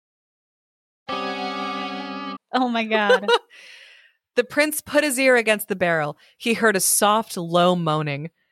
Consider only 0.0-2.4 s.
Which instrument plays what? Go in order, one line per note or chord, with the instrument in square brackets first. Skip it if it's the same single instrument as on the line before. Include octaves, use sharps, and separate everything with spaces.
[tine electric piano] G3 C4 [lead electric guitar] C#4 [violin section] F#5 G#5 [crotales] D6 D#6